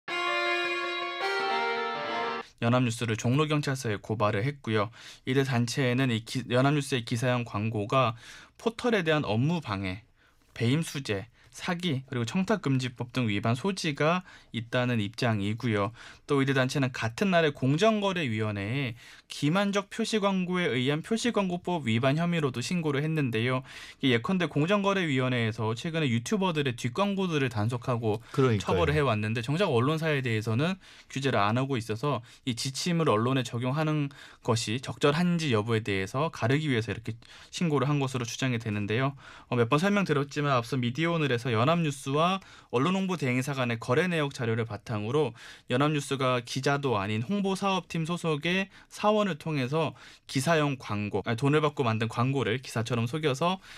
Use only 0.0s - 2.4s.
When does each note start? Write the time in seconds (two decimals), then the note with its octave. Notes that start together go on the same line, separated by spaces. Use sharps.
0.09 F4 C#5
0.28 D5
0.47 C#5
0.65 C#5
0.85 C#5
1.02 C#5
1.21 G4 A#4
1.41 A4
1.50 A#3
1.59 A#4
1.77 A4
1.95 D4
2.04 A#3 E4
2.14 F4
2.24 G4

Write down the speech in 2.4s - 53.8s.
연합뉴스를 종로 경찰서에 고발을 했고요. 이들 단체에는 이 기- 연합뉴스의 기사형 광고가 포털에 대한 업무 방해, 배임 수재, 사기 그리고 청탁금지법 등 위반 소지가 있다는 입장이고요. 또 이들 단체는 같은 날에 공정거래위원회에 기만적 표시광고에 의한 표시광고법 위반 혐의로도 신고를 했는데요. 예컨대 공정거래위원회에서 최근에 유튜버들의 뒷광고들을 단속하고 그러니까요. 처벌을 해왔는데 정작 언론사에 대해서는 규제를 안 하고 있어서 이 지침을 언론에 적용하는 것이 적절한지 여부에 대해서 가르기 위해서 이렇게 신고를 한 것으로 추정이 되는데요. 어, 몇 번 설명드렸지만 앞서 미디어 오늘에서 연합뉴스와 언론홍보대행사 간의 거래 내역 자료를 바탕으로 연합뉴스가 기자도 아닌 홍보사업팀 소속의 사원을 통해서 기사용 광고, 돈을 받고 만든 광고를 기사처럼 속여서